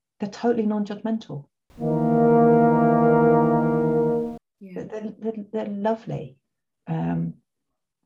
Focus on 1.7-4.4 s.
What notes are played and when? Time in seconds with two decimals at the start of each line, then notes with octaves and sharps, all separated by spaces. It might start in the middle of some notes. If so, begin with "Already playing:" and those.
1.81 D#3 E3 A#3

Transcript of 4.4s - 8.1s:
Yeah. They're, they're, they're lovely. Um,